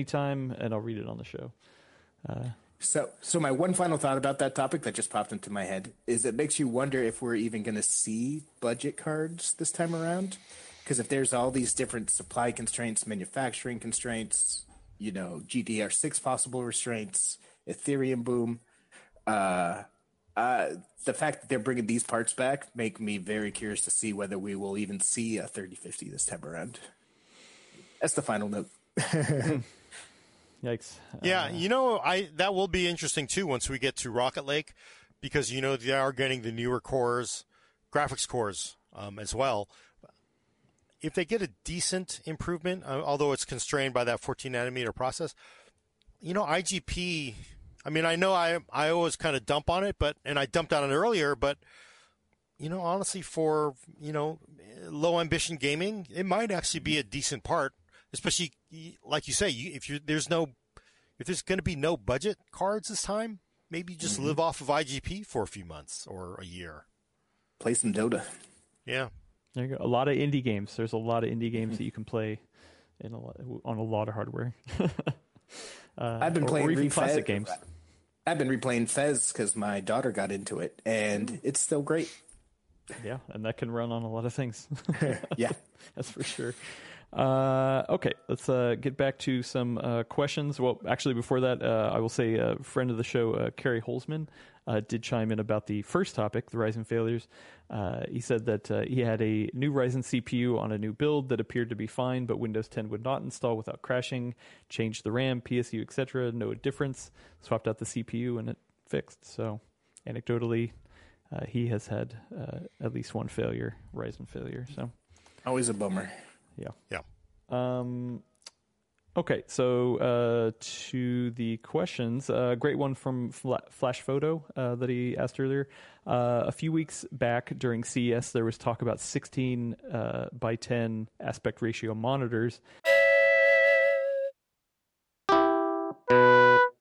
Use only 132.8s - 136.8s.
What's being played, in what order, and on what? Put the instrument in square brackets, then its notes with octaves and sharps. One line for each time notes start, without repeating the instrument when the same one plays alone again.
[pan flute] C#5 [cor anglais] E5
[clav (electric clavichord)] E4 G4
[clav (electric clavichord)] B2 [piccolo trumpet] B4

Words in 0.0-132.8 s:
time, and I'll read it on the show. So, so my one final thought about that topic that just popped into my head is it makes you wonder if we're even going to see budget cards this time around. Because if there's all these different supply constraints, manufacturing constraints, you know, GDDR6 possible restraints, Ethereum boom, uh, uh, the fact that they're bringing these parts back make me very curious to see whether we will even see a 3050 this time around. That's the final note. Yikes. Yeah, you know, I that will be interesting too once we get to Rocket Lake, because you know they are getting the newer cores, graphics cores um, as well. If they get a decent improvement, uh, although it's constrained by that 14 nanometer process, you know, IGP. I mean, I know I I always kind of dump on it, but and I dumped on it earlier, but you know, honestly, for you know, low ambition gaming, it might actually be a decent part, especially like you say, you, if you there's no if there's going to be no budget cards this time, maybe just mm-hmm. live off of IGP for a few months or a year. Play some Dota. Yeah. There you go. A lot of indie games. There's a lot of indie games mm-hmm. that you can play in a lot, on a lot of hardware. Uh, I've been playing or even classic games. I've been replaying Fez because my daughter got into it, and hmm. it's still great. Yeah, and that can run on a lot of things. yeah, that's for sure. Uh, okay, let's uh, get back to some uh, questions. Well, actually, before that, uh, I will say a friend of the show, uh, Kerry Holzman, uh, did chime in about the first topic, the Ryzen failures. he said that he had a new Ryzen CPU on a new build that appeared to be fine, but Windows 10 would not install without crashing. Changed the RAM, PSU, etc. No difference. Swapped out the CPU and it fixed. So, anecdotally, he has had at least one failure, Ryzen failure. So, always a bummer. Yeah. Yeah. Um, okay, so uh, to the questions, a uh, great one from Flash Photo uh, that he asked earlier. Uh, a few weeks back during CES, there was talk about 16 uh, by 10 aspect ratio monitors.